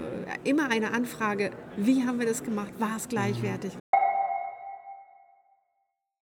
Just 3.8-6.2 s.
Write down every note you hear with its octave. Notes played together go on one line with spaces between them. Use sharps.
F5 G5